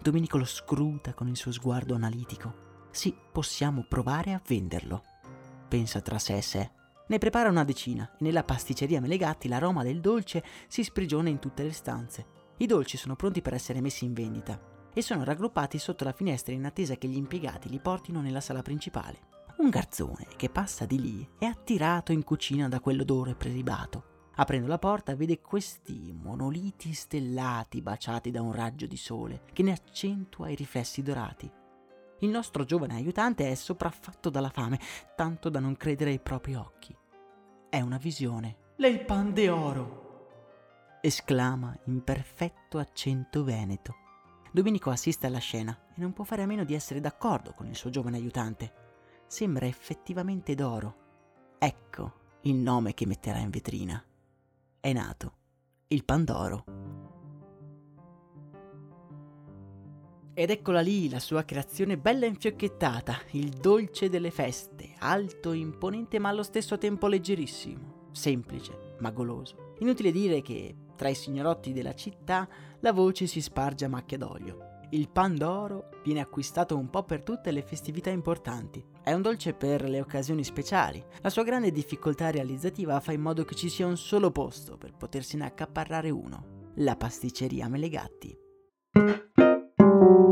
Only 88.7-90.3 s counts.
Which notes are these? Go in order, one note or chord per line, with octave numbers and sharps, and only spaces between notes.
G#3
C4 F4 A#4 D#5
G3 G#3
F#3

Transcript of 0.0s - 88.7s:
Domenico lo scruta con il suo sguardo analitico. Sì, possiamo provare a venderlo. Pensa tra sé e sé. Ne prepara una decina e nella pasticceria Melegatti l'aroma del dolce si sprigiona in tutte le stanze. I dolci sono pronti per essere messi in vendita e sono raggruppati sotto la finestra in attesa che gli impiegati li portino nella sala principale. Un garzone che passa di lì è attirato in cucina da quell'odore prelibato. Aprendo la porta vede questi monoliti stellati baciati da un raggio di sole che ne accentua i riflessi dorati. Il nostro giovane aiutante è sopraffatto dalla fame, tanto da non credere ai propri occhi. È una visione. Lei pan de oro! esclama in perfetto accento veneto. Domenico assiste alla scena e non può fare a meno di essere d'accordo con il suo giovane aiutante. Sembra effettivamente d'oro. Ecco il nome che metterà in vetrina. È nato il Pandoro. Ed eccola lì, la sua creazione bella infiocchettata, il dolce delle feste, alto, imponente ma allo stesso tempo leggerissimo, semplice ma goloso. Inutile dire che tra i signorotti della città la voce si sparge a macchia d'olio. Il pan d'oro viene acquistato un po' per tutte le festività importanti. È un dolce per le occasioni speciali. La sua grande difficoltà realizzativa fa in modo che ci sia un solo posto per potersene accaparrare uno, la pasticceria Melegatti.